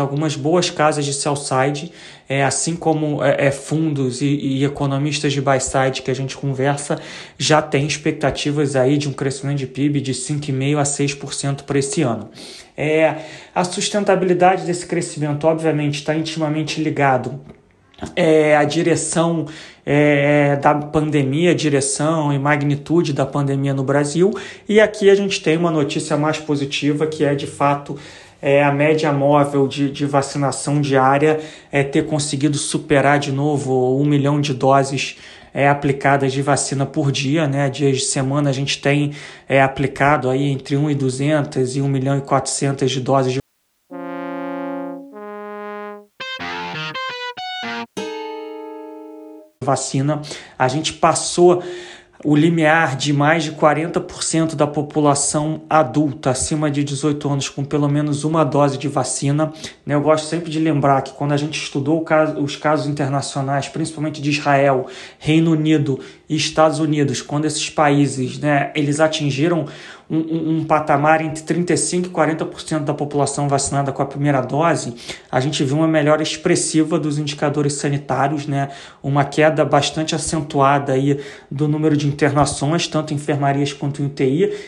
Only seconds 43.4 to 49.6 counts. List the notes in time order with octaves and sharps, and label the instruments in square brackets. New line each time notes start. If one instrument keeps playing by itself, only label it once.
[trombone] F3 [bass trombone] C#4
[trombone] G#3
[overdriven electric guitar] C5
F2
D#3
C5
B4
F#5
A#2
[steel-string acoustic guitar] D#4 G#4 A4